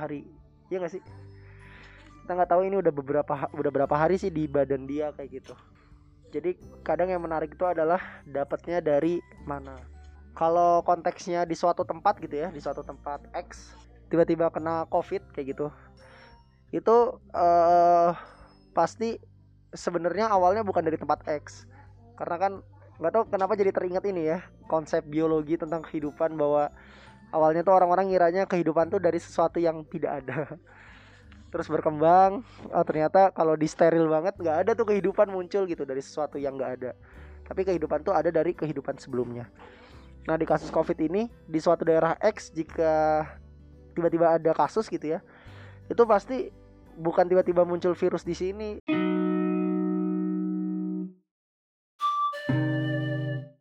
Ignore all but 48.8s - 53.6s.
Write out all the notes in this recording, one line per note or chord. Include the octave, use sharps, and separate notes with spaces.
F#3 D#4
D6
D5
C3 D#3